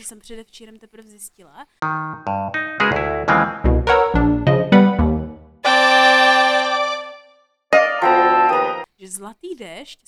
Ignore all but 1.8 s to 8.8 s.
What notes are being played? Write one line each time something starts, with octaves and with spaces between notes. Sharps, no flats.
D#3
G2
D#4
C#3 G#3 F#4 G#4 A#4 B4
D2 E4
D#2 C#3 E3 F3 G#3 C4
C2 B2
A#4 B4 C#5 F#5 A#5 E6
A#1 D4
C#3 F3 D#5
G3 B3 B4 F#5 B5
D#2
C4 D5 G5 A5 D6
D5 D#5 F5
D2 F3 B3 G5 A5 A#5 E6
D#2 B4 G5 A#5 D#6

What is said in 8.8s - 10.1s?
že Zlatý déšť